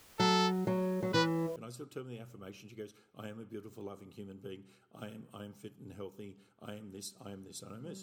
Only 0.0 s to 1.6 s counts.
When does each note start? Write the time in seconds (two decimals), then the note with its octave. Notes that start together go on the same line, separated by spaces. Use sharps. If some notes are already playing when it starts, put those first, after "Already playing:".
0.19 F#3 A4
0.67 F#3
1.03 F#3
1.13 E3 B4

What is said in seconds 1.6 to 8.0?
And I said, tell me the affirmation. She goes, I am a beautiful, loving human being. I am, I am fit and healthy. I am this, I am this, I am this.